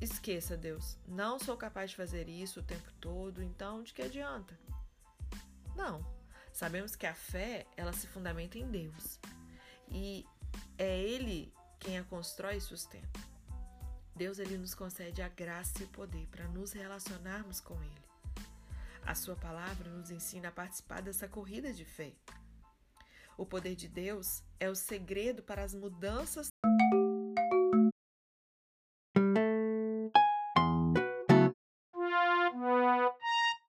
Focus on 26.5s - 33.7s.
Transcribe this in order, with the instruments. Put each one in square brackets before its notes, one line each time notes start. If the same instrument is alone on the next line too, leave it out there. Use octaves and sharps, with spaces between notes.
[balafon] A3
F#5
G4
F5
F#4
A3
[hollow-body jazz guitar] G3
A3
G#5
E2 C6
F#4 B4
C#3 F#3 A3 B3 E4 A4
[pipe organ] F4
B3
A#5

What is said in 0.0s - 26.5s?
esqueça, Deus, não sou capaz de fazer isso o tempo todo, então de que adianta? Não. Sabemos que a fé, ela se fundamenta em Deus. E é Ele quem a constrói e sustenta. Deus ele nos concede a graça e o poder para nos relacionarmos com Ele. A Sua palavra nos ensina a participar dessa corrida de fé. O poder de Deus é o segredo para as mudanças